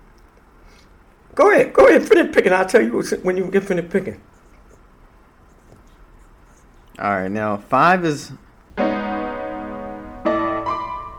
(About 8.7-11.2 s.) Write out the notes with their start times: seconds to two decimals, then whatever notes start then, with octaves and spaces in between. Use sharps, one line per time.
8.77 G#3 B3 C#4 D#4
10.25 A2 E4 A4 D5 D#5
10.66 B5 C6 D6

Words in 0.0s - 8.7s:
Go ahead. Go ahead. Finish picking. I'll tell you when you get finished picking. All right, now five is